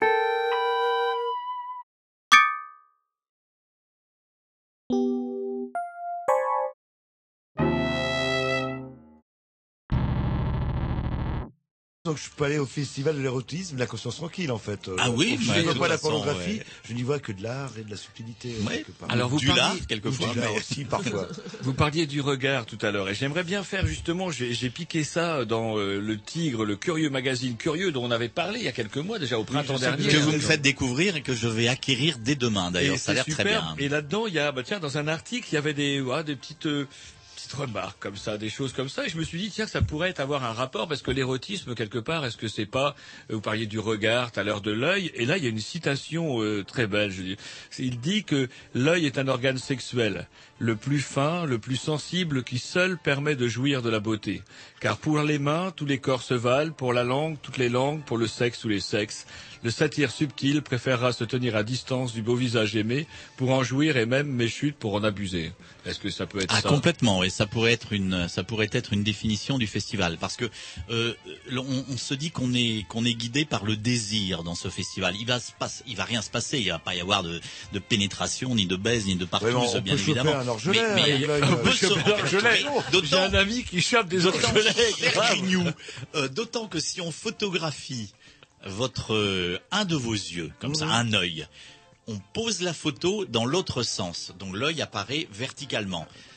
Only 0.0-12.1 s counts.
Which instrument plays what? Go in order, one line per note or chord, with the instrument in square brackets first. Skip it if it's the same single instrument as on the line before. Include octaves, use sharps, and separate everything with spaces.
[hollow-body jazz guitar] A4 [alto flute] A#4 [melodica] G5
[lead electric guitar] B5
[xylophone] D6 D#6 G6 A6 C#7 D7
[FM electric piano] B3 G4
F5
C5 D5 G#5 A5 B5 C#6
[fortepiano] D#2 F3 [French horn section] C3 [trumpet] E5
[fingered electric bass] D#1 C2